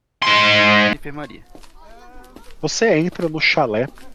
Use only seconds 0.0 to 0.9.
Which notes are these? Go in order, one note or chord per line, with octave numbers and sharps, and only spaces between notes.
G#2 C6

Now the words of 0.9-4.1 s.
enfermaria. Você entra no chalé,